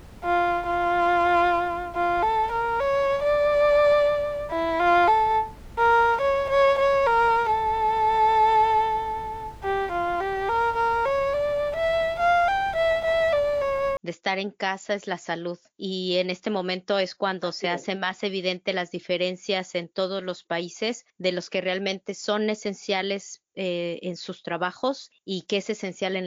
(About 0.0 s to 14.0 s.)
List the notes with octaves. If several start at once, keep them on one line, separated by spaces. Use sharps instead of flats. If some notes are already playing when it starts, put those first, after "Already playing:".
F4
F4
F4
A4
A#4
C#5
D5
E4
F4
A4
A#4
C#5
C#5
C#5
A#4
A4
G4
F4
G4
A#4
A#4
C#5
D5
E5
F5
G5
E5
E5
D5
C#5